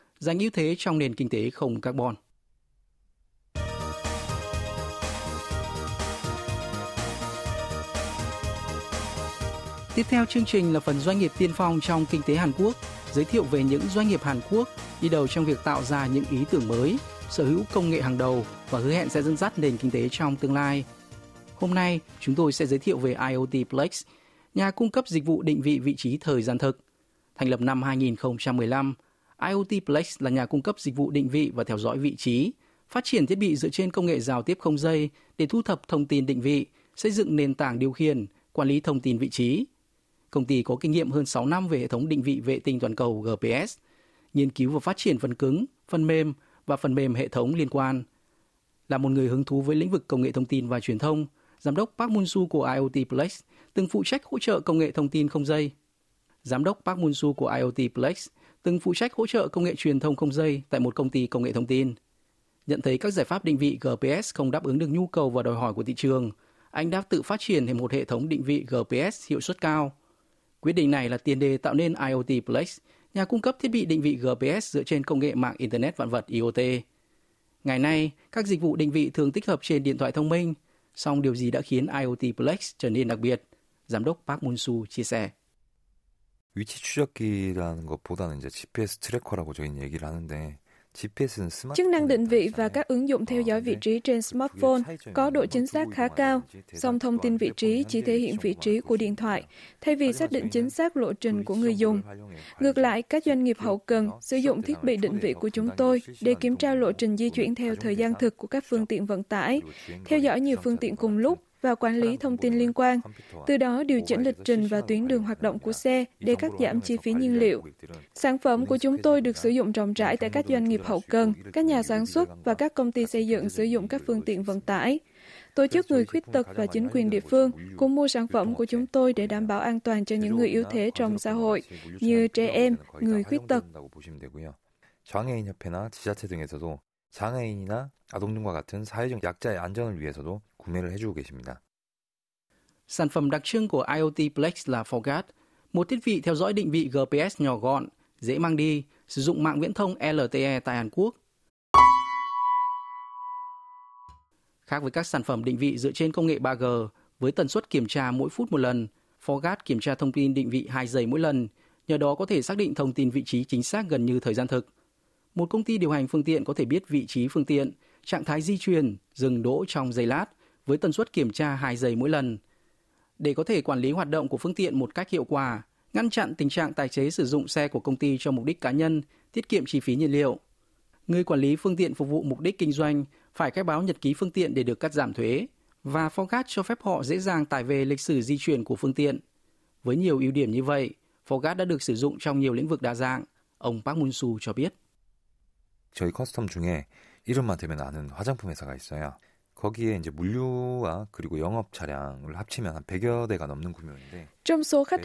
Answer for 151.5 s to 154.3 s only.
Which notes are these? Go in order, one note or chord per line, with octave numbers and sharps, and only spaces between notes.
B5 C#6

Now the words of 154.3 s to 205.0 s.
Khác với các sản phẩm định vị dựa trên công nghệ 3G với tần suất kiểm tra mỗi phút một lần, Forgat kiểm tra thông tin định vị 2 giây mỗi lần, nhờ đó có thể xác định thông tin vị trí chính xác gần như thời gian thực. Một công ty điều hành phương tiện có thể biết vị trí phương tiện, trạng thái di chuyển, dừng đỗ trong giây lát với tần suất kiểm tra 2 giây mỗi lần. Để có thể quản lý hoạt động của phương tiện một cách hiệu quả, ngăn chặn tình trạng tài xế sử dụng xe của công ty cho mục đích cá nhân, tiết kiệm chi phí nhiên liệu. Người quản lý phương tiện phục vụ mục đích kinh doanh phải khai báo nhật ký phương tiện để được cắt giảm thuế và Forgat cho phép họ dễ dàng tải về lịch sử di chuyển của phương tiện. Với nhiều ưu điểm như vậy, Forgat đã được sử dụng trong nhiều lĩnh vực đa dạng, ông Park Moon-soo cho biết. 저희 커스텀 중에 이름만 대면 아는 화장품 회사가 있어요. 거기에 이제 물류와 그리고 영업 차량을 합치면 한 100여 대가 넘는 규모인데 Trong số khách